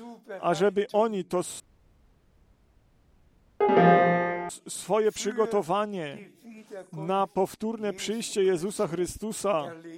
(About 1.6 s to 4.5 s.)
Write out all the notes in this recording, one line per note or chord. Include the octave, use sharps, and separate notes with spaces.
G#4
G3
F3